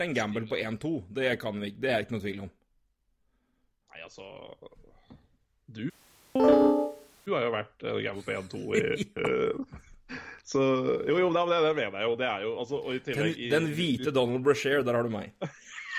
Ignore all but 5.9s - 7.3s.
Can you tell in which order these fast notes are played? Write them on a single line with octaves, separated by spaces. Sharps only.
C4 A4 D5 D4 G#4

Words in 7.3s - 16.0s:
har jo vært en gamble på 1-2 i ja. Så Jo, jo, det, det mener jeg jo. Det er jo altså, og i Den, tillegg den, den hvite Donald Brashear, der har du meg.